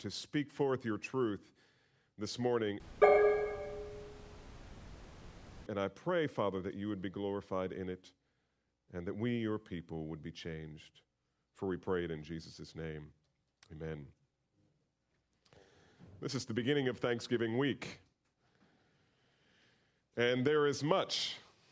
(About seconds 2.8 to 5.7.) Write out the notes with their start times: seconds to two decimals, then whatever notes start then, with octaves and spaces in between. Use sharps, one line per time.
3.02 G#4 D5 G5